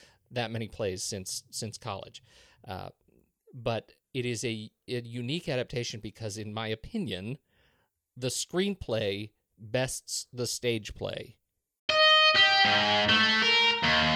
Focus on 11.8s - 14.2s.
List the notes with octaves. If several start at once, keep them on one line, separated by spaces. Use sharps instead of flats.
D#5
G4
G#2
A3
A#4
D#2